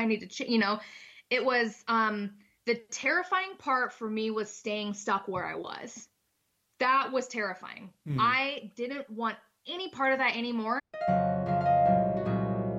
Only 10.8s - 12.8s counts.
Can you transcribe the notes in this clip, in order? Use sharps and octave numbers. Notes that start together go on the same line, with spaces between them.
D#5
F5
F2 C#3 F#3 F#5
F2 C#3 F#3 F5
D#5 F5
C2 A#2 F#3
F#4
C2 A#2 F#3 G#4